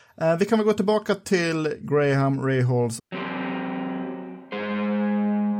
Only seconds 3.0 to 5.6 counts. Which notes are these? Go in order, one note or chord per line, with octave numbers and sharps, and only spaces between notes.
F#3 C4 G4
G#3 G#4 C5